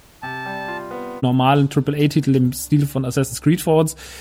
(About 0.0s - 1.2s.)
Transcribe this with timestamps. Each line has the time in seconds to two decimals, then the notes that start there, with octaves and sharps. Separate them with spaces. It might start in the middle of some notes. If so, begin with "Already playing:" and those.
0.23 C3 A5
0.46 G3
0.68 F4
0.91 B3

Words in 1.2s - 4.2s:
normalen AAA-Titel im Stil von Assassin's Creed vor uns.